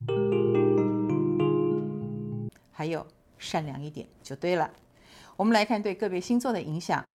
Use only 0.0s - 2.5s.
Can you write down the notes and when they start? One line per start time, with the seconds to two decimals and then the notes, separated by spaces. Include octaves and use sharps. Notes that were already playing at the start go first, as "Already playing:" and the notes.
Already playing: A#2 D3
0.09 G4 A#4
0.16 G#3
0.32 F4 G#4
0.47 A#2
0.55 D#4 G4
0.78 G3 D#4
1.10 D3 F4
1.40 D3 F4 G#4
1.71 G#3
2.02 A#2
2.33 A#2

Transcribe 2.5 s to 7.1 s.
还有善良一点就对了。我们来看对个别星座的影响。